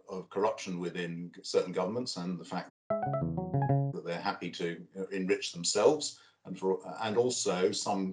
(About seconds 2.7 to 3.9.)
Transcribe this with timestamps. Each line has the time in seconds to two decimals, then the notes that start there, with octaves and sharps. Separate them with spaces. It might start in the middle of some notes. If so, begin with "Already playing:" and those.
2.90 G#3 E5
3.03 C#3 F#5
3.13 E5
3.22 E2
3.37 F#3
3.54 C#3
3.62 G#5
3.69 C#3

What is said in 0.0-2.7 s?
of corruption within certain governments and the fact